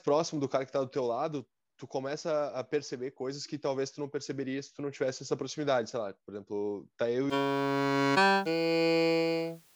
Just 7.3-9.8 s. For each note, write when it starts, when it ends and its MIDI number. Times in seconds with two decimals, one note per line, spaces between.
7.31 8.15 49
8.16 8.39 55
8.47 9.53 52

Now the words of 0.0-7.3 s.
próximo do cara que tá do teu lado, tu começa a perceber coisas que talvez tu não perceberia se tu não tivesse essa proximidade, sei lá, por exemplo, tá eu